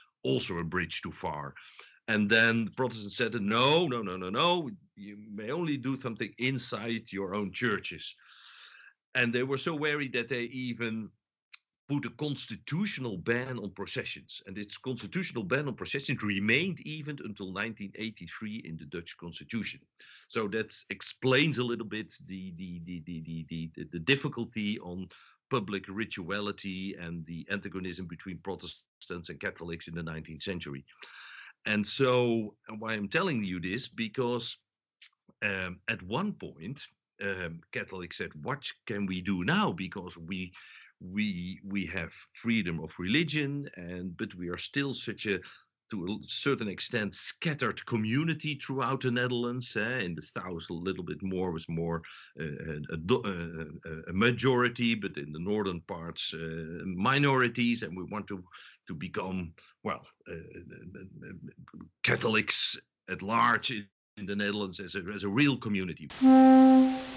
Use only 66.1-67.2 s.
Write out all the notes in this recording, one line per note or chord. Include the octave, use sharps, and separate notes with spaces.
C4